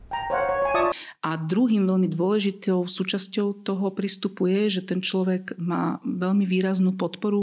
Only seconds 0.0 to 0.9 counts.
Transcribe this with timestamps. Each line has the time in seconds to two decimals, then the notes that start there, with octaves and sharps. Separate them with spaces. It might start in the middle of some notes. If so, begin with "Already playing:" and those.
0.11 G5 A#5
0.30 C5 C#5 F5 F#5
0.49 C#5
0.62 C#5 G#5
0.74 F4 D5 E5 A5 C#6 D#6